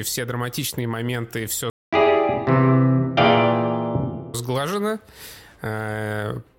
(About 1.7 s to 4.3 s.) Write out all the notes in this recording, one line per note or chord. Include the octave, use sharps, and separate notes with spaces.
E4 G4 G#4 D5
C3 E3
A#2 E3 G#4 D5 F5 G5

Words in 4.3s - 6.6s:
сглажено. Э,